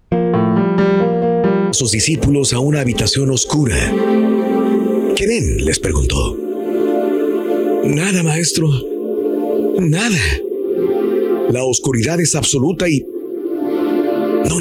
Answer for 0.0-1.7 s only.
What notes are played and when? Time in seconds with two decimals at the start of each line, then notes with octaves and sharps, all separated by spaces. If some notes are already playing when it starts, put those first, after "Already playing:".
0.12 F3 A#3
0.34 A2
0.56 G3
0.78 G3
1.00 A#3
1.22 A#3
1.44 F3 G3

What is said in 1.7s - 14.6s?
sus discípulos a una habitación oscura. ¿Qué ven? les preguntó. Nada, maestro. Nada. La oscuridad es absoluta y no